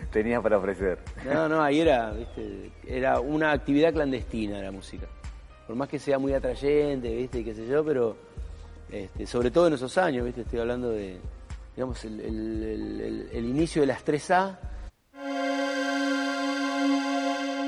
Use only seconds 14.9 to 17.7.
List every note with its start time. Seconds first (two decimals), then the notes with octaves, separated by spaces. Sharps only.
15.12 C#4 C5 F5 G6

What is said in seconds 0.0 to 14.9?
Tenías para ofrecer. No, no, ahí era, ¿viste? Era una actividad clandestina la música. Por más que sea muy atrayente, ¿viste? Y qué sé yo, pero este, sobre todo en esos años, ¿viste? Estoy hablando de, digamos, el, el, el, el inicio de las 3A,